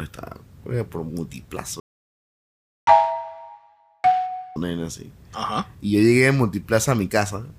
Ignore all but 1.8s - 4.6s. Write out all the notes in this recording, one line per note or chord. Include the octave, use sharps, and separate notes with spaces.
E5 G#5 A#5
F#5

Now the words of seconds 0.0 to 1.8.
estaba. Creo que por Multiplaza,